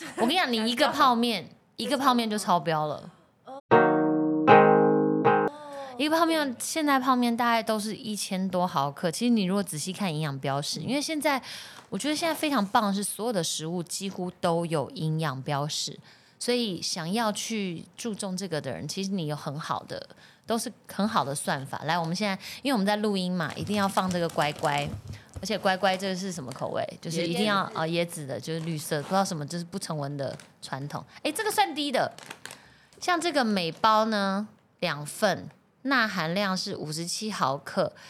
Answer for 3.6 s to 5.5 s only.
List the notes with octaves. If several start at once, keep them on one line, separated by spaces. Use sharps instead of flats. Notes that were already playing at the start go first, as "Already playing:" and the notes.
D#3 F#3 A#3 D#4
D#3 G#3 C4
D#3 G#3 C4